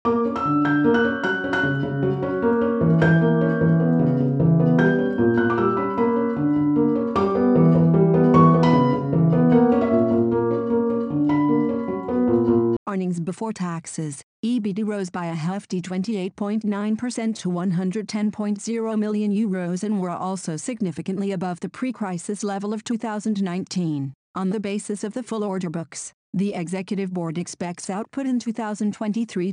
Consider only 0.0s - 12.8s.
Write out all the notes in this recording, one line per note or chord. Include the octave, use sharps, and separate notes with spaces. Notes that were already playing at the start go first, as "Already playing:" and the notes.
A#3 D6
C#4
E6
D3
D3 G6
A#3
F#6
C#4
F#3 F#6
C#4
F#6
C#3
C#3
F#3
C#4
A#3
C#4
E3
E3 G6
A#3
C#4
E3
B3
C#3
C#3
E3
B3
G3 G6
C#4
A#2
A#2 F#6
D6
G3 E6
C#4 B5
A#3 B5
C#4
D3
D3
A#3
C#4
G3 D6
B3
E3
E3
G3
B3
E3 C#6
B3
B5
C#3
C#3
E3
B3
A#3 F#5
C#4
E5
A#2
A#2
A#3
C#4
A#3
C#4
D3
D3 B5
A#3
C#4
F#3
B3
A#2
A#2